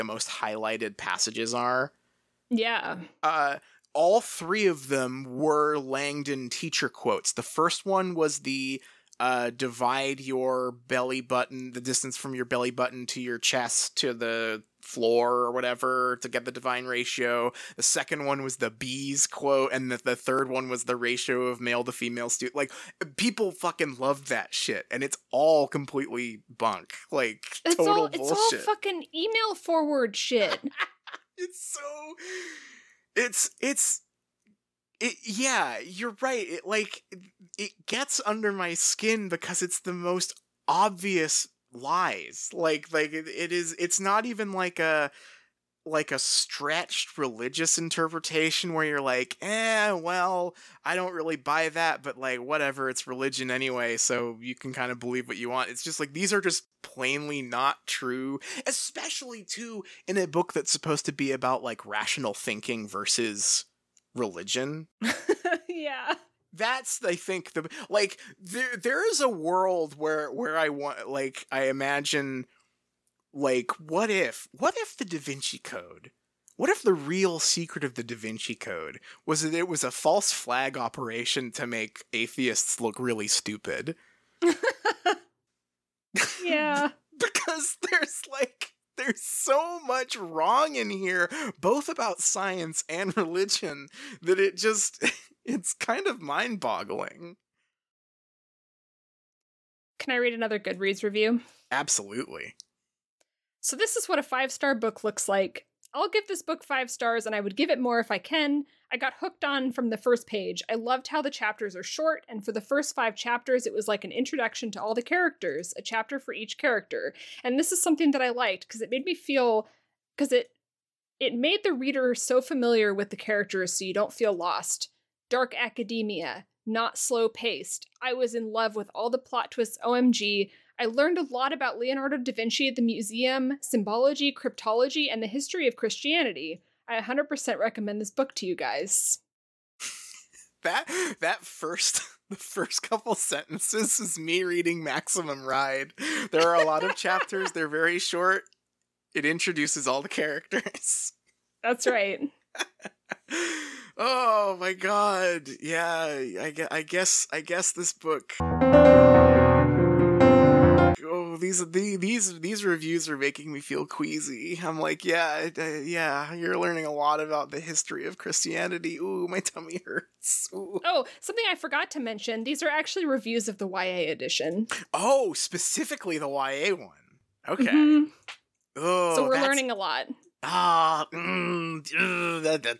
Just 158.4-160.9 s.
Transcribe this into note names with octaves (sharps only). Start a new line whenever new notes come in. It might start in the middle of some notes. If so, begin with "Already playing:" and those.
Already playing: E2
E2
C4
E2 D4
C4
B2
E2
B2
D3
F3
F3
G1 C4
D3
F2
F4